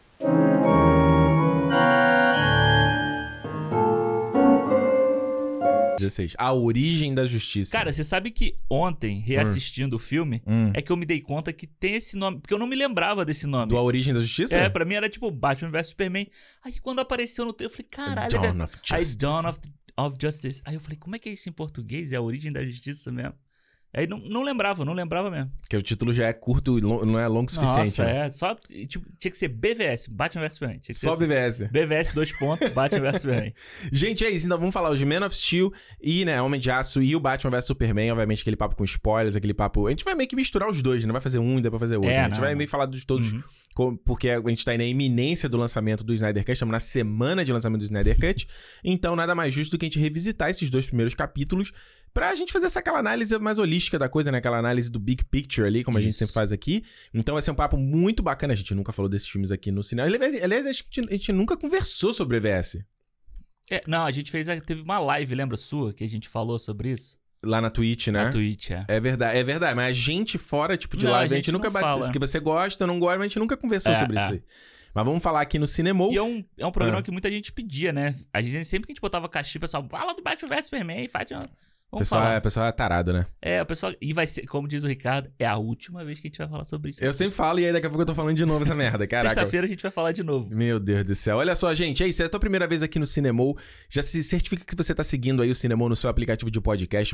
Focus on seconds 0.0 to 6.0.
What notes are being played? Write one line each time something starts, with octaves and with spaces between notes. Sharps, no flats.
C#3 E3 G#3 C4 C#4 D#4
D#2 E3 G3 C#4 A#4 C#6
C#3 E3 B4
B3 C#5 F5 G5 A#5 F#6
D2 A2 D4 G#5 G6
D#3
A#2 A4
D#2 A3 B3 C#4 A#4 F#5
D4 C5
C#5 F5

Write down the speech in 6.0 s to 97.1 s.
16. A origem da justiça. Cara, você sabe que ontem, reassistindo hum. o filme, hum. é que eu me dei conta que tem esse nome. Porque eu não me lembrava desse nome. Do A Origem da Justiça? É, pra mim era tipo Batman vs Superman. Aí quando apareceu no texto, eu falei, caralho. Dawn of Justice. Aí Dawn of, of Justice. Aí eu falei, como é que é isso em português? É a origem da justiça mesmo? Aí não, não lembrava, não lembrava mesmo. Porque o título já é curto e não é longo o suficiente. Nossa, né? é. Só, tipo, tinha que ser BVS, Batman vs Superman. Só BVS. BVS, dois pontos, Batman vs Superman. Gente, é isso. Então vamos falar hoje de Man of Steel e, né, Homem de Aço e o Batman vs Superman. Obviamente, aquele papo com spoilers, aquele papo... A gente vai meio que misturar os dois, né? Não vai fazer um e depois fazer outro. É, né? A gente vai meio falar de todos... Uhum porque a gente tá aí na iminência do lançamento do Snyder Cut, estamos na semana de lançamento do Snyder Cut, então nada mais justo do que a gente revisitar esses dois primeiros capítulos pra gente fazer essa aquela análise mais holística da coisa, né? Aquela análise do big picture ali, como Isso. a gente sempre faz aqui. Então vai ser um papo muito bacana, a gente nunca falou desses filmes aqui no cinema. Aliás, aliás a, gente, a gente nunca conversou sobre EVS. É, não, a gente fez, teve uma live, lembra sua, que a gente falou sobre isso? Lá na Twitch, né? Na Twitch, é. É verdade, é verdade. Mas a gente fora, tipo, de não, live, a gente, a gente nunca bate. Que você gosta, não gosta, mas a gente nunca conversou é, sobre é. isso aí. Mas vamos falar aqui no Cinemou. E é um, é um programa ah. que muita gente pedia, né? A gente sempre que a gente botava caixinha, o pessoal, fala do Batman vs Superman, faz. O pessoal, é, o pessoal é tarado, né? É, o pessoal. E vai ser, como diz o Ricardo, é a última vez que a gente vai falar sobre isso. Eu sempre falo e aí daqui a pouco eu tô falando de novo essa merda, caraca. Sexta-feira a gente vai falar de novo. Meu Deus do céu. Olha só, gente, é isso. É a tua primeira vez aqui no Cinemol. Já se certifica que você tá seguindo aí o Cinemol no seu aplicativo de podcast,